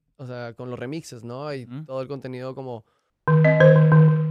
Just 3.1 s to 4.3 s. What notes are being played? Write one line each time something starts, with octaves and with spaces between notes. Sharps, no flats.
D#3
C4 D#5
D#3 C5
D#3
D#3
D#3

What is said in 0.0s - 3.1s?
o sea, con los remixes, ¿no? Y Ujú. todo el contenido como